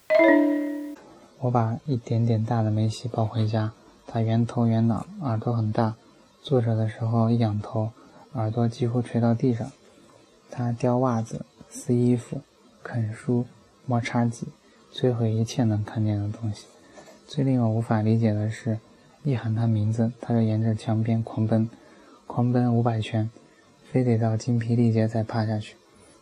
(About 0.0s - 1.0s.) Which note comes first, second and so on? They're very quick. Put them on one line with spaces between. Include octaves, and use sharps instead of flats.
D#5 E5 E4 C#5 D4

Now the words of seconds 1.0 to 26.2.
我把一点点大的梅西抱回家。他圆头圆脑，耳朵很大，坐着的时候一仰头，耳朵几乎垂到地上。他叼袜子、撕衣服、啃书、摸茶几，摧毁一切能看见的东西。最令我无法理解的是，一喊他名字，他就沿着墙边狂奔，狂奔五百圈，非得到精疲力竭才趴下去。